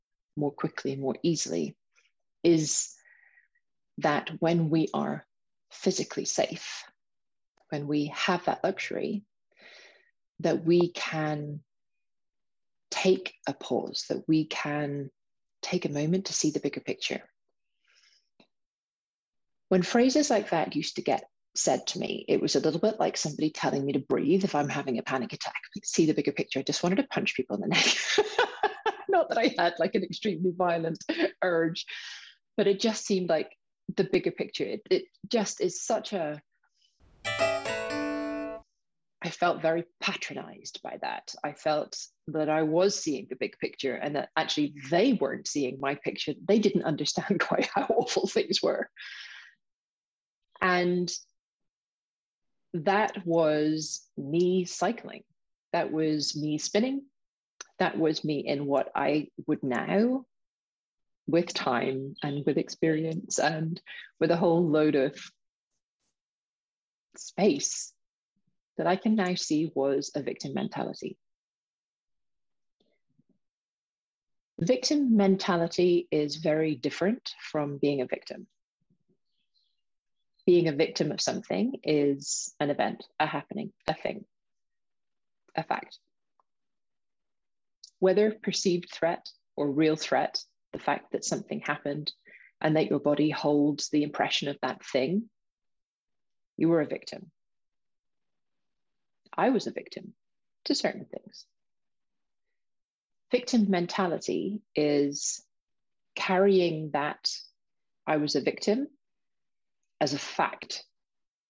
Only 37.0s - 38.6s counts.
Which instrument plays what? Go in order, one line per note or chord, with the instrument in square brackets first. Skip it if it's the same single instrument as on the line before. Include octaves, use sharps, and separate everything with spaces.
[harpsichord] D5 E5 G5
[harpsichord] C#4 G4 [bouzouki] D#5 E5
[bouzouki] A3 B4 [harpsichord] C#5 A#5
[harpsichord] D4